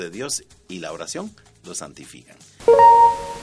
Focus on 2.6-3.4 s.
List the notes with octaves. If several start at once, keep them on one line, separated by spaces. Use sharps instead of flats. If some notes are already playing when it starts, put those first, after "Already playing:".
A#4
C#5
A#5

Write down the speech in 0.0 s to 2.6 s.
de Dios y la oración lo santifican.